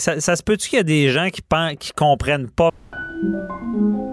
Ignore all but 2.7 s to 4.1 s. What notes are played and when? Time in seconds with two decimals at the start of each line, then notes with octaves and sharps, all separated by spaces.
2.93 F#6
3.09 E4
3.22 F#3
3.33 D5
3.50 C6
3.61 A#3
3.73 G#3
3.93 C4